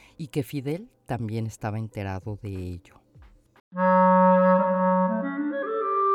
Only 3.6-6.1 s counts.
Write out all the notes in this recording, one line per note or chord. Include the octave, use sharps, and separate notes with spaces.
F#3
G3
F#3
A3
C#4
D4
C#5
G4
A4
G4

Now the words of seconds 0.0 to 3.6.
y que Fidel también estaba enterado de ello.